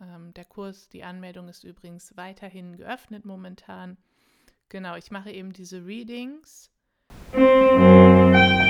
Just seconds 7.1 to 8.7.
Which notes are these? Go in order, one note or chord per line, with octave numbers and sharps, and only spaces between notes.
C4
F#2 C4
G5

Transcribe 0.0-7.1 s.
Ähm, der Kurs, die Anmeldung ist übrigens weiterhin geöffnet momentan. Genau, ich mache eben diese Readings,